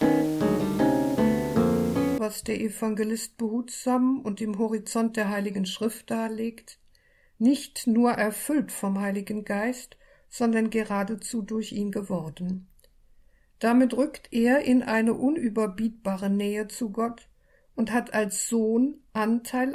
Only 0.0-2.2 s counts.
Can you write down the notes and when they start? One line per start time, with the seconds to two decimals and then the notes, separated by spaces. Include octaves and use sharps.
0.01 D#3 B3 C#4
0.40 D2 F#3 G#3
0.60 G3 A3
0.79 C3 C#4 D#4
1.18 D2 A3 B3
1.56 F2 A#3 C4
1.95 B3 C#4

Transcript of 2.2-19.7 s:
was der Evangelist behutsam und im Horizont der Heiligen Schrift darlegt, nicht nur erfüllt vom Heiligen Geist, sondern geradezu durch ihn geworden. Damit rückt er in eine unüberbietbare Nähe zu Gott und hat als Sohn Anteil